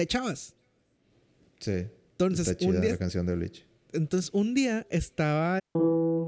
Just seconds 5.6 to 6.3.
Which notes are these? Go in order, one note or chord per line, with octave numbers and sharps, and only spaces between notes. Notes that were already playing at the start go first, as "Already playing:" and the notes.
E3